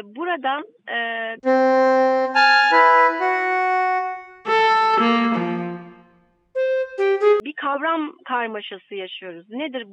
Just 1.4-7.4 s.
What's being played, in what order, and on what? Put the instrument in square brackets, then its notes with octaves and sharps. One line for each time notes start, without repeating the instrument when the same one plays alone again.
[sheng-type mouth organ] C4
G#5 A5 F6
E4 B4
F#4
[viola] A4
A#3
F3
[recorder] C5
G4
G#4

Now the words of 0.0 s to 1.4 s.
burada e,